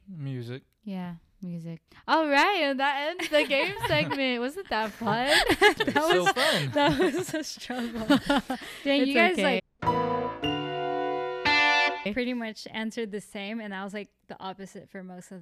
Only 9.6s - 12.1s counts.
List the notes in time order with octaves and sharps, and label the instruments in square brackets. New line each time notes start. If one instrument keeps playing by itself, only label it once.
[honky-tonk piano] A1 B5 [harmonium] A#3 B3
[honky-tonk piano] D3 F7 [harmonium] F#4 B4 F5
[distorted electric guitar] D4 [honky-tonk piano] A5